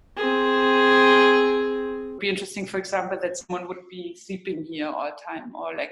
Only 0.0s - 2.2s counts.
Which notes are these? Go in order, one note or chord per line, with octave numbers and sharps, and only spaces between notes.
C4 G#4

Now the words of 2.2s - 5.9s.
be interesting for example that someone would be sleeping here all the time or like